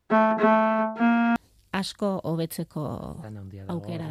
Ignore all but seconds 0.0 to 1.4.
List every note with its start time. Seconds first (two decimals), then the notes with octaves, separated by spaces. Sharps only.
0.11 A3
0.39 A3
0.98 A#3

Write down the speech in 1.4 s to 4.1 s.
asko hobetzeko aukera